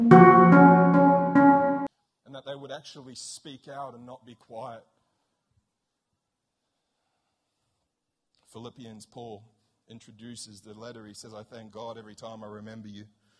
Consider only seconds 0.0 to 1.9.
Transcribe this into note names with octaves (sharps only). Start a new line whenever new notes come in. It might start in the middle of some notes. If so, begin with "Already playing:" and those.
Already playing: A#3
F3 F#4
C#4
C#4
C#4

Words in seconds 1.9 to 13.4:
and that they would actually speak out and not be quiet. Philippians, Paul introduces the letter. He says, I thank God every time I remember you.